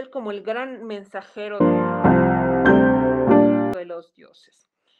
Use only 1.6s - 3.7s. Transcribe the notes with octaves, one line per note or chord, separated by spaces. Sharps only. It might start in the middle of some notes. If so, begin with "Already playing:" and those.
Already playing: G2 F3 A#3 D4 C6
C2 C3 F3 C4
D2 C3 G3 C4 G6
A#2 G3 D4